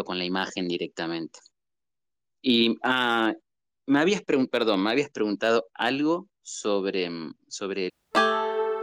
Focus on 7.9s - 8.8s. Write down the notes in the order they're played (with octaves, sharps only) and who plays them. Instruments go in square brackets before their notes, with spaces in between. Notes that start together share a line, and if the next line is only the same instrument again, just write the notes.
[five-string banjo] A3 G4 G#5 [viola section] A4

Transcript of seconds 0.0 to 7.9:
con la imagen directamente. Y ah, me habías me habías preguntado algo sobre, sobre